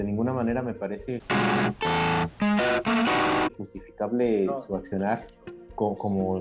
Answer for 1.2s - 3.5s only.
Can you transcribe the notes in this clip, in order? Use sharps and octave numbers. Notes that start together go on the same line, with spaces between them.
B2 D3 G3 G#3 F4 F#4
E2 A4
G#3
F4 F#4 B4 D#5
A3 A#3
D4 D#4 F#4 G4 B4 F#5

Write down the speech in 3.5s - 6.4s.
justificable su accionar. Como,